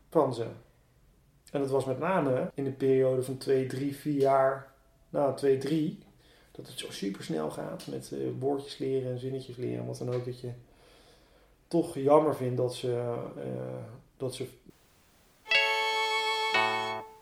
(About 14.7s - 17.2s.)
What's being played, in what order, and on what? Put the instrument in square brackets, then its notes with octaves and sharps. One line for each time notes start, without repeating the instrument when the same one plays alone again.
[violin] A4 C#6 [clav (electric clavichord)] C#5 E5
[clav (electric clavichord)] A2 F#4